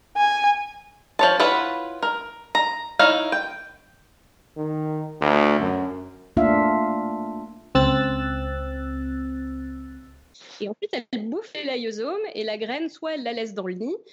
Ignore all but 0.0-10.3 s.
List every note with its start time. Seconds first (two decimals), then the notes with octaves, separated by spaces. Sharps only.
0.17 G#5
1.19 F3 C#5 A5
1.40 E4 F4 B4 C#5 F#5
2.03 A#4
2.55 A#5
2.99 D#4 E4 C#5 F5
3.32 G5
4.57 D#3
5.21 D2
5.60 F#2
6.37 A3 A#3 D4 F4 E5 F5
7.75 C#2 C4 E6 F#6 A6